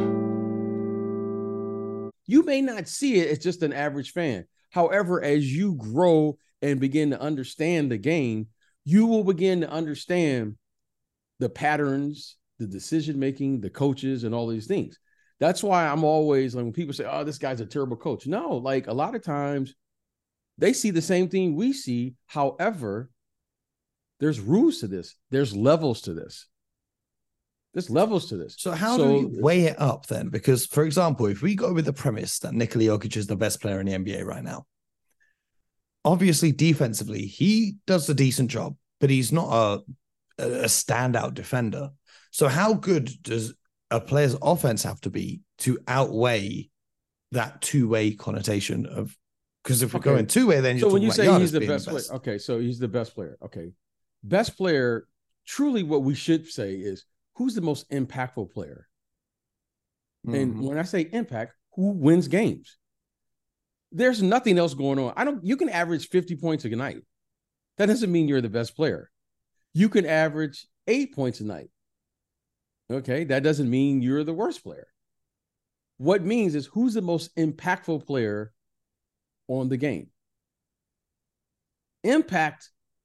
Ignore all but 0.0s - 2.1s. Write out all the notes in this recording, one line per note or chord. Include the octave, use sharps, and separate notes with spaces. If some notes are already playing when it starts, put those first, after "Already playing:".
Already playing: A2 G3 G4